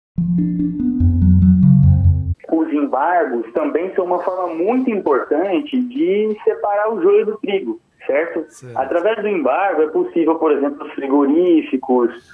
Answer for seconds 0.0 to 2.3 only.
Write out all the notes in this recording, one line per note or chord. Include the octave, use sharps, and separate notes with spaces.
F3
D4
D4
B3
F2
F#3
F#3
C#3
F2
F2